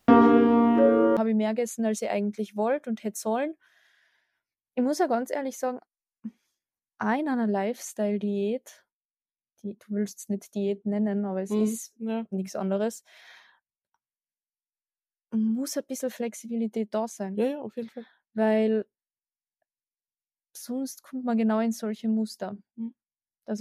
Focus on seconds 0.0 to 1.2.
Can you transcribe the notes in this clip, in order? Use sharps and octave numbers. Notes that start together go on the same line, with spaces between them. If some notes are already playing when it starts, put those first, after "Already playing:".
A#3 D4 G4 A#4
E4 A4 C#5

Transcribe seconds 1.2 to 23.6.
habe ich mehr gegessen, als ich eigentlich wollte und hätte sollen. Ich muss ja ganz ehrlich sagen, auch in einer Lifestyle-Diät, die, du willst es nicht Diät nennen, aber es Mhm, ist ja. nichts anderes, muss ein bisschen Flexibilität da sein. ja, ja, auf jeden Fall. Weil sonst kommt man genau in solche Muster. Mhm. Dass